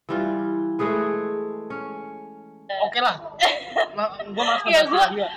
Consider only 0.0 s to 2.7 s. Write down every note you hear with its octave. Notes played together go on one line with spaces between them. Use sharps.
E3 G3 F4
G#3 A3 G#4 B4
C#4